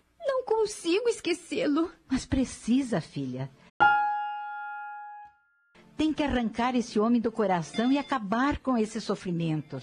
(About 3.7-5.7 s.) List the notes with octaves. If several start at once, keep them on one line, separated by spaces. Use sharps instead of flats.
G#5 F6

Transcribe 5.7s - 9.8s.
Tem que arrancar esse homem do coração e acabar com esse sofrimento.